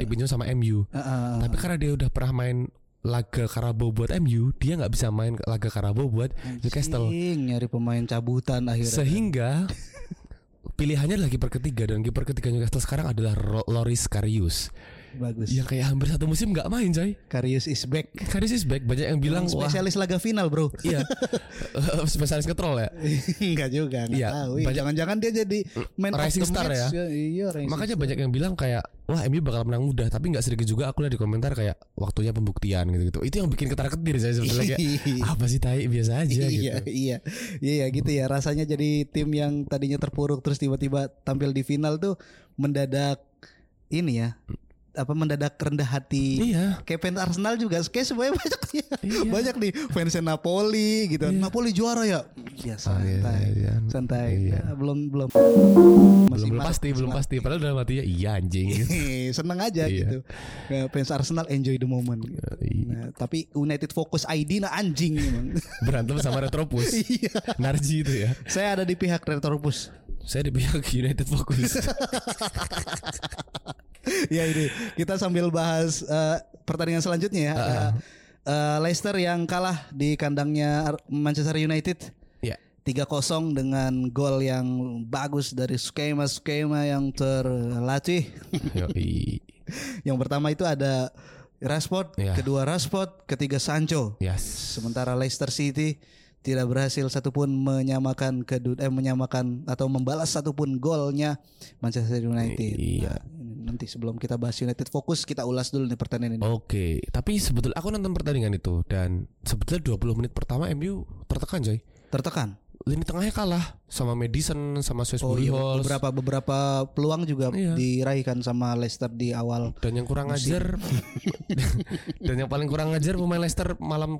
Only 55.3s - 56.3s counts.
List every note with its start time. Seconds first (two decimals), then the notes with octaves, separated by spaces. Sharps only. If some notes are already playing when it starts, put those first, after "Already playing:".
55.35 A#3 C#5
55.56 G3
55.76 A#3 F4
55.96 G3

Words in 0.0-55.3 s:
dipinjam sama MU. Ah, ah, Tapi karena dia udah pernah main laga Carabao buat MU, dia nggak bisa main laga Carabao buat Newcastle. Nyari pemain cabutan akhirnya. Sehingga pilihannya adalah kiper ketiga dan kiper ketiga Newcastle sekarang adalah Loris Karius. Bagus. Yang kayak hampir satu musim nggak main, coy. Karius is back. Karius is back. Banyak yang bilang wah Spesialis laga final, Bro. iya. spesialis ngetrol ya. Enggak juga, enggak Iya, tahu. Jangan-jangan dia jadi of Rising the star match. ya. Iya, rising Makanya star. banyak yang bilang kayak wah MU bakal menang mudah, tapi nggak sedikit juga aku lihat di komentar kayak waktunya pembuktian gitu-gitu. Itu yang bikin ketar ketir saya sebetulnya kayak apa sih tai biasa aja iya, gitu. iya, iya, gitu ya. Rasanya jadi tim yang tadinya terpuruk terus tiba-tiba tampil di final tuh mendadak ini ya, apa mendadak rendah hati. Iya. Kayak fans Arsenal juga, kayak semuanya banyak Iya. banyak nih fansnya Napoli gitu. Napoli juara ya, ya santai, iya, iya. santai. Iya. Nah, belum belum